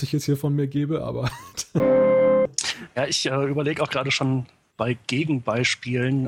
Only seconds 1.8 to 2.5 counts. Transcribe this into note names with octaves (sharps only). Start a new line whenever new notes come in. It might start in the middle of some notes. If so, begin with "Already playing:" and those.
Already playing: C3 F3 G#3 D4 C5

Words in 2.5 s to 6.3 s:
ja, ich äh, überlege auch gerade schon bei Gegenbeispielen.